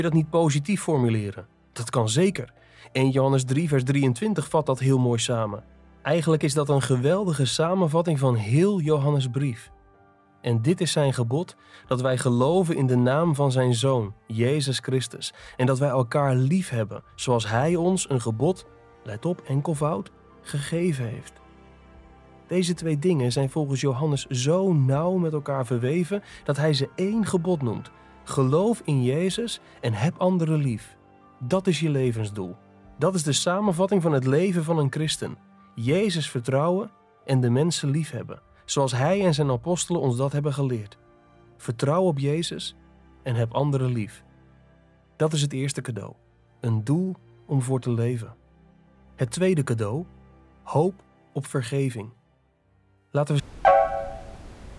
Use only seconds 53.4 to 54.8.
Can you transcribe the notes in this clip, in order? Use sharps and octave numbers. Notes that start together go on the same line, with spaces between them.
C#5 E5 F#5 G5